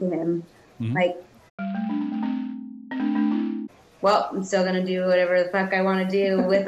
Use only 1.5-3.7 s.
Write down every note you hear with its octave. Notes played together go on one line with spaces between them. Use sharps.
G3
A3
D4
C4
A3
C4
C4
A3 D4
A3 D4
C4 E4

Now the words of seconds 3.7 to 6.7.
well, I'm still gonna do whatever the fuck I want to do with